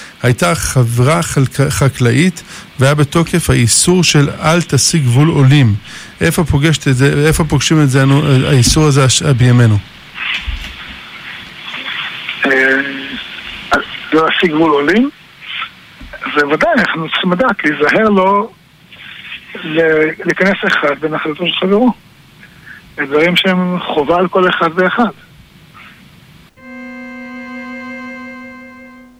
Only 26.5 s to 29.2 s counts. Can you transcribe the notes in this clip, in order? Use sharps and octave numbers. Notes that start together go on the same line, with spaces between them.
B3 C5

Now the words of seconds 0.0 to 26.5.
הייתה חברה חלק, חקלאית והיה בתוקף האיסור של אל תשיג גבול עולים. איפה, פוגשת את זה, איפה פוגשים את זה, האיסור הזה בימינו? אה, לא להשיג גבול עולים, וודאי, אנחנו צריכים לדעת, להיזהר לו ל- להיכנס אחד בנחלתו של חברו. דברים שהם חובה על כל אחד ואחד.